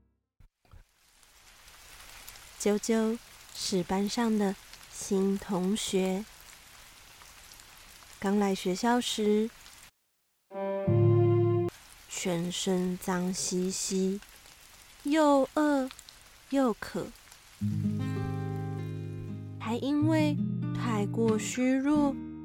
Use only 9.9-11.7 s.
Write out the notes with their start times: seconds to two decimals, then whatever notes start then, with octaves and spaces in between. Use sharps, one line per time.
10.53 G3
10.87 A2 D3 F3 F4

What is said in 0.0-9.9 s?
啾啾是班上的新同学。刚来学校时，